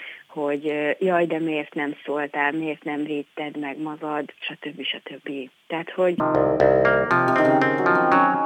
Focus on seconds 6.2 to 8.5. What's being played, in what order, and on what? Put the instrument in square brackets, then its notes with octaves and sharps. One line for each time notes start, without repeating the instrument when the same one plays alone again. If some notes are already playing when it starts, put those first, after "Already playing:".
Already playing: [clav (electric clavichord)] C3 F3 [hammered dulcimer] D#3
[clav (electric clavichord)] C2
C2
A#3
[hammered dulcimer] C3 [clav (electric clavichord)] F3
[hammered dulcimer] C3
[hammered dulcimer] D#3 [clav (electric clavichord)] C4
[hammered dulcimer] C#3
[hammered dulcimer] D#3 [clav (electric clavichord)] C4
[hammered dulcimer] F#3
[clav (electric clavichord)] F3
[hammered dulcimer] C4
[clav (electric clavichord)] F#3 [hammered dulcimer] C#4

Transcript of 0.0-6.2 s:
hogy jaj, de miért nem szóltál, miért nem védted meg magad, stb. stb. Tehát, hogy,